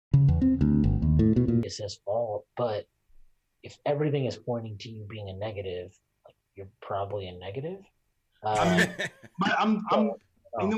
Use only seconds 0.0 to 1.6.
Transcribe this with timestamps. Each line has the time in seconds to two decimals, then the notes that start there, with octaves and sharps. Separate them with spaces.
0.14 C#3
0.28 E2
0.42 C4
0.61 D2
0.84 G1
1.02 D#2
1.19 A2
1.36 B2
1.48 A#2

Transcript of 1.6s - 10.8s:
is his fault, but if everything is pointing to you being a negative, like you're probably a negative. Um, but I'm, I'm, you know